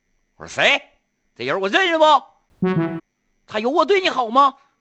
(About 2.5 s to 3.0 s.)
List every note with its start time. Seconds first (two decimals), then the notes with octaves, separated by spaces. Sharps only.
2.62 F#3
2.76 E3